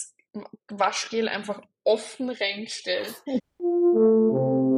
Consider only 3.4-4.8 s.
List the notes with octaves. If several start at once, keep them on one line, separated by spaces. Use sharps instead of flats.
F4
A3
C3